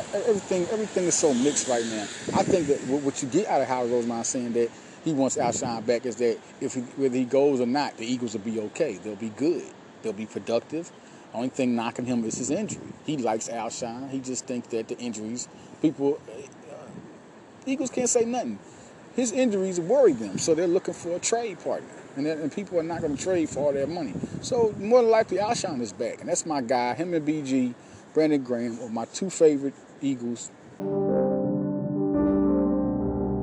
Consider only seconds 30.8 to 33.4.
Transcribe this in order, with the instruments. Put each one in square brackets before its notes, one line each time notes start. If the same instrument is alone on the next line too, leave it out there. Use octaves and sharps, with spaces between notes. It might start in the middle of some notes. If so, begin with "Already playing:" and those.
Already playing: [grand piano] D3 G3 D4
G3
[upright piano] C4 [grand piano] D4
[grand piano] G3
D3
D4
D3
G3
[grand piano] C2 [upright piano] D4
[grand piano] A3
C4
C4
B2
C2
B2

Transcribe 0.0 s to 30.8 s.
Everything everything is so mixed right now. I think that what you get out of Howie Roseman saying that he wants Alshon back is that if he, whether he goes or not, the Eagles will be okay. They'll be good. They'll be productive. Only thing knocking him is his injury. He likes Alshon. He just thinks that the injuries, people, uh, Eagles can't say nothing. His injuries worry them, so they're looking for a trade partner. And, and people are not going to trade for all their money. So more than likely, Alshon is back. And that's my guy. Him and BG, Brandon Graham are my two favorite Eagles.